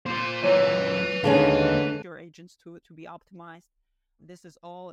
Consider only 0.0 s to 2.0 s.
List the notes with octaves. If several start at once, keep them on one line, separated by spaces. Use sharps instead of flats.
A#3 F4 C5
F#2 A#2 E4 B4 C#5 G#5
D#2 D3 D#3 G#3 C#4 F5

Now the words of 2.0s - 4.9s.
your agents to to be optimized this is all